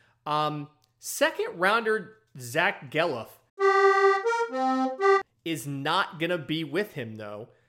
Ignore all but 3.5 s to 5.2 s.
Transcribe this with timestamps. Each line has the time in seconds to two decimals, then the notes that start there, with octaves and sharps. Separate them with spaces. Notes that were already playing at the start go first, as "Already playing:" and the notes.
3.60 G4
4.26 A#4
4.51 C4
5.01 G4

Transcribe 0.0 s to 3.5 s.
Um, second rounder Zach Gelof